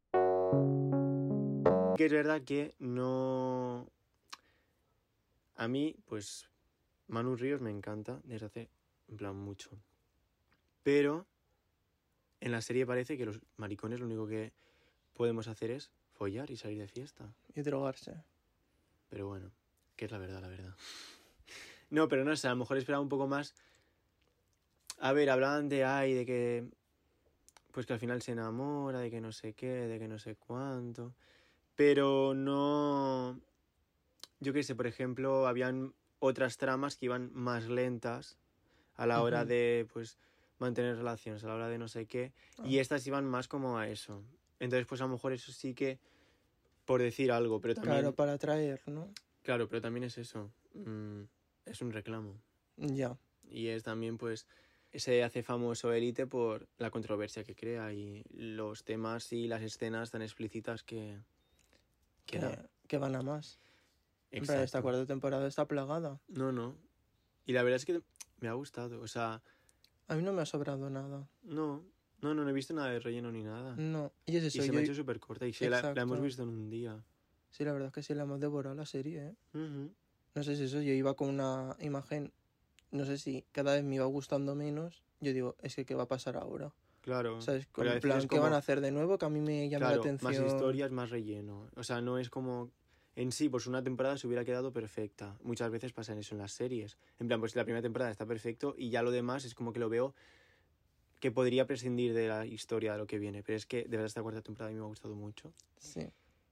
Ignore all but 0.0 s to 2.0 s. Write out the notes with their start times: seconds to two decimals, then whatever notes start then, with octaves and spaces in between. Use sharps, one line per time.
0.14 F#2 F#4
0.53 C#3
0.92 C#4
1.30 G#3
1.65 F2
1.70 F#2 F#3